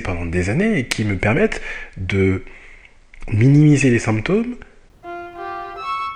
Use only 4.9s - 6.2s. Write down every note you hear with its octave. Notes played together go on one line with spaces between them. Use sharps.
F4
F4 G4
C#6 E6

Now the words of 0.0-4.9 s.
pendant des années et qui me permettent de minimiser les symptômes,